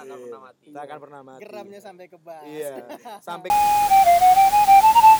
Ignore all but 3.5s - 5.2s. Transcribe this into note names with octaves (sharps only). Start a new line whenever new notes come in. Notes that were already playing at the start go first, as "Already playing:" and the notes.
Already playing: G#5
G5
F5
F#5
G5
G#5
G5
A5
A#5
A5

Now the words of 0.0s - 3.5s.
akan pernah mati Tak akan pernah mati. Geramnya sampai ke bas. Iya, sampai